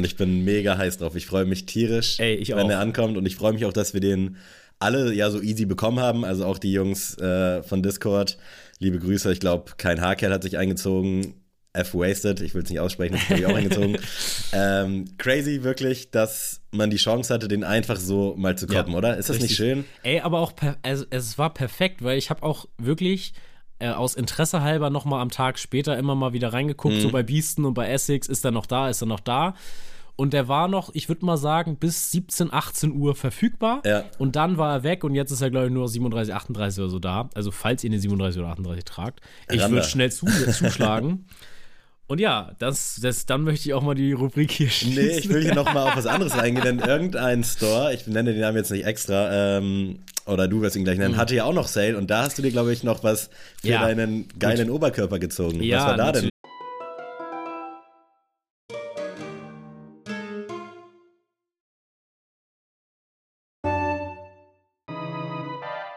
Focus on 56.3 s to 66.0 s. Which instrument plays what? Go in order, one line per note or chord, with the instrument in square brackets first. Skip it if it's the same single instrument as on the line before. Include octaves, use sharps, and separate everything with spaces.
[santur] B5
B4
E5
F5
E4
G5
E5
[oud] A#4 D5
F#3 C#4 D#4
D2 D#3 G4
G#3 A4
F4
[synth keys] F#2 [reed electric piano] D4 F#4 D5 [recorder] A5
[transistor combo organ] C#3 E3 D#4 B5 D#6
B4 B5
D5 D#5 F5 G5 A5 B5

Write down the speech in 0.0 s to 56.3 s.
Und ich bin mega heiß drauf. Ich freue mich tierisch, Ey, wenn auch. er ankommt und ich freue mich auch, dass wir den alle ja so easy bekommen haben. Also auch die Jungs äh, von Discord. Liebe Grüße. Ich glaube, kein Haarkerl hat sich eingezogen. F-Wasted, ich will es nicht aussprechen, das habe ich auch eingezogen. ähm, crazy wirklich, dass man die Chance hatte, den einfach so mal zu koppen, ja, oder? Ist das richtig. nicht schön? Ey, aber auch, also, es war perfekt, weil ich habe auch wirklich äh, aus Interesse halber noch mal am Tag später immer mal wieder reingeguckt, mhm. so bei Beasten und bei Essex, ist er noch da, ist er noch da? Und der war noch, ich würde mal sagen, bis 17, 18 Uhr verfügbar. Ja. Und dann war er weg und jetzt ist er, glaube ich, nur 37, 38 oder so da. Also, falls ihr eine 37 oder 38 tragt. Ich würde schnell zu, zuschlagen. Und ja, das, das, dann möchte ich auch mal die Rubrik hier schließen. Nee, ich will hier nochmal auf was anderes eingehen, denn irgendein Store, ich nenne den Namen jetzt nicht extra, ähm, oder du wirst ihn gleich nennen, mhm. hatte ja auch noch Sale und da hast du dir, glaube ich, noch was für ja, deinen geilen gut. Oberkörper gezogen. Ja, was war da natürlich.